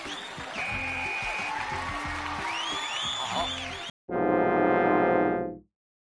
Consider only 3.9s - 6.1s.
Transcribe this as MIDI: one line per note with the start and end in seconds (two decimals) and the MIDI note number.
4.10 5.56 35
4.10 5.56 44
4.10 5.56 48
4.10 5.56 53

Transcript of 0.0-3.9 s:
好，